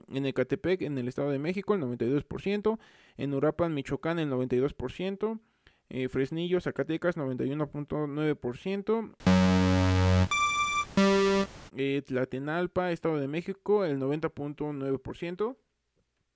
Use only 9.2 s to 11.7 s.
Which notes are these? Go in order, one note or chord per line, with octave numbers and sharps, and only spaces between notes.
F#2
D6
G3